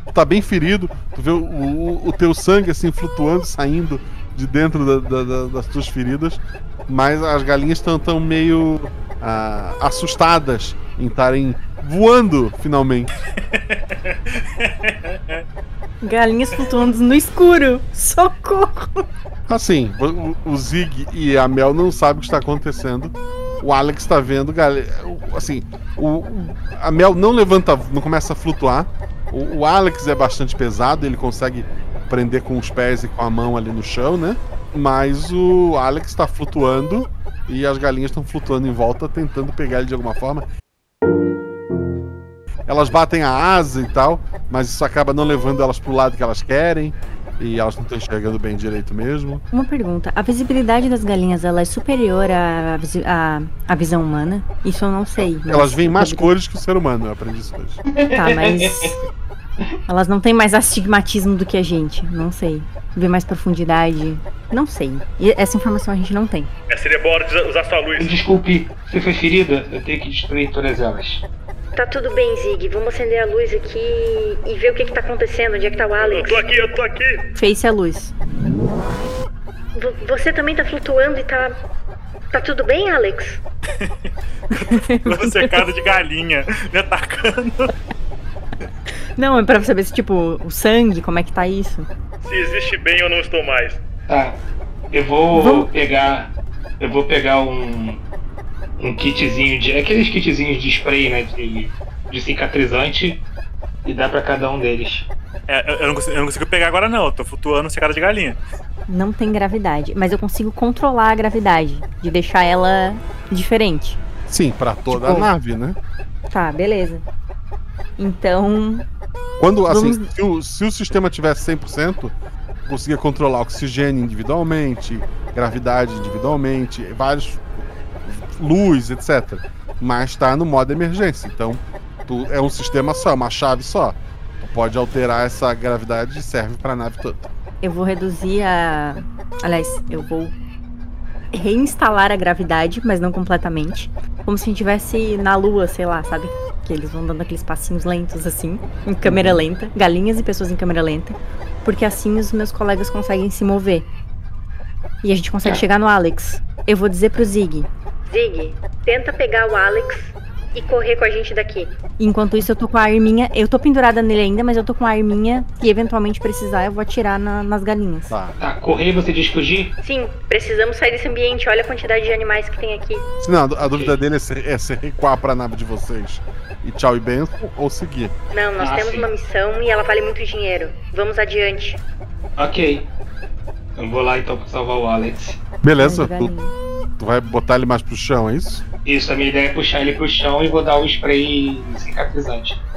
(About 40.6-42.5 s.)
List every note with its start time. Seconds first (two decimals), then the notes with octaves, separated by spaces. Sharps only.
41.02 G2 F3 A#4
41.69 F2 C3 F3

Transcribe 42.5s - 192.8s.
Elas batem a asa e tal, mas isso acaba não levando elas pro lado que elas querem. E elas não estão enxergando bem direito mesmo. Uma pergunta: a visibilidade das galinhas ela é superior à, à, à visão humana? Isso eu não sei. Elas veem mais cores que o ser humano, eu aprendi isso hoje. Tá, mas. Elas não têm mais astigmatismo do que a gente, não sei. Vê mais profundidade, não sei. E essa informação a gente não tem. É, seria bom usar sua luz. Desculpe, você foi ferida? Eu tenho que destruir todas elas. Tá tudo bem, Zig. Vamos acender a luz aqui e ver o que que tá acontecendo. Onde é que tá o Alex? Eu tô aqui, eu tô aqui. Face a luz. V você também tá flutuando e tá. Tá tudo bem, Alex? Tô cercado de galinha, me atacando. Não, é pra saber se, tipo, o sangue, como é que tá isso. Se existe bem ou não estou mais. Tá. Eu vou Vamos... pegar. Eu vou pegar um. Um kitzinho de. Aqueles kitzinhos de spray, né? De, de cicatrizante. E dá pra cada um deles. É, eu, não consigo, eu não consigo pegar agora, não. Eu tô flutuando secada de galinha. Não tem gravidade. Mas eu consigo controlar a gravidade. De deixar ela diferente. Sim, para toda tipo... a nave, né? Tá, beleza. Então. Quando, assim, vamos... se, o, se o sistema tivesse 100%, conseguia controlar oxigênio individualmente, gravidade individualmente, vários. Luz, etc. Mas está no modo emergência. Então, tu, é um sistema só, uma chave só. Tu pode alterar essa gravidade e serve para a nave toda. Eu vou reduzir a. Aliás, eu vou reinstalar a gravidade, mas não completamente. Como se a gente estivesse na lua, sei lá, sabe? Que eles vão dando aqueles passinhos lentos assim, em câmera uhum. lenta. Galinhas e pessoas em câmera lenta. Porque assim os meus colegas conseguem se mover. E a gente consegue é. chegar no Alex. Eu vou dizer pro Zig. Zig, tenta pegar o Alex e correr com a gente daqui. Enquanto isso, eu tô com a arminha. Eu tô pendurada nele ainda, mas eu tô com a arminha e eventualmente precisar, eu vou atirar na, nas galinhas. Tá. tá. Correr, você diz fugir? Sim, precisamos sair desse ambiente. Olha a quantidade de animais que tem aqui. Não, a dúvida dele é se, é se recuar pra nave de vocês e tchau e benção ou seguir. Não, nós ah, temos sim. uma missão e ela vale muito dinheiro. Vamos adiante. Ok. Eu vou lá então pra salvar o Alex. Beleza, tu, tu vai botar ele mais pro chão, é isso? Isso, a minha ideia é puxar ele pro chão e vou dar o spray cicatrizante.